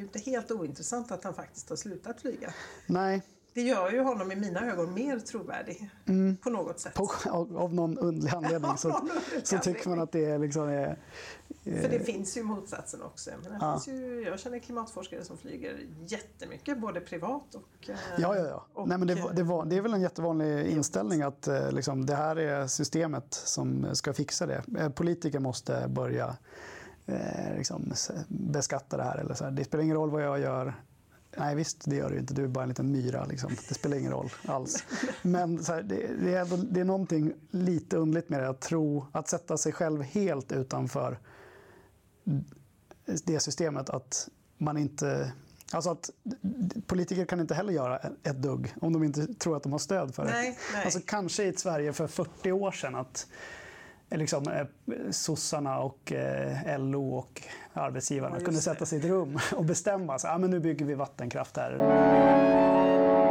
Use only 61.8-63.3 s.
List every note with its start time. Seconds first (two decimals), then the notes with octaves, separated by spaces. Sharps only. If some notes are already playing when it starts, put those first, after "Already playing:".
Already playing: D3 F#3 A3 C#4
61.89 F#5
62.10 G5
62.27 A5
62.31 G#5
62.53 A5
62.73 A#5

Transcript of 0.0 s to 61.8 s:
inte helt ointressant att han faktiskt har slutat flyga. nej. Det gör ju honom i mina ögon mer trovärdig på något sätt. På, av, av någon underlig anledning så, så tycker man att det är liksom... Är, För det finns ju motsatsen också. Det Ja. finns ju, jag känner klimatforskare som flyger jättemycket, både privat och... eh, Ja, ja, ja. och, Nej, men det, eh, det, var, det är väl en jättevanlig inställning att eh, liksom, det här är systemet som ska fixa det. Eh, Politiker måste börja eh, liksom, beskatta det här. Eller så här. Det spelar ingen roll vad jag gör. Nej visst, det gör ju inte. Du är bara en liten myra. Liksom. Det spelar ingen roll alls. Men här, det, det, är, det är någonting lite underligt med det. Att tro, att sätta sig själv helt utanför det systemet. Att man inte... Alltså att politiker kan inte heller göra ett dugg om de inte tror att de har stöd för det. Nej, nej. Alltså kanske i ett Sverige för 40 år sedan att eh, liksom, eh, sossarna och eh, LO och arbetsgivarna Ja, kunde sätta sig i ett rum och bestämma sig. Ah, men nu bygger vi vattenkraft här.